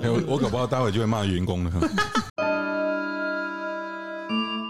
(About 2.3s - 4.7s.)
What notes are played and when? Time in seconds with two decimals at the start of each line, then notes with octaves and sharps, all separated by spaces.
2.38 G3 D4 E4 D#5 A5 F6
4.29 A3 D6 F7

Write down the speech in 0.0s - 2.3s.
我我搞不好待会就会骂员工了。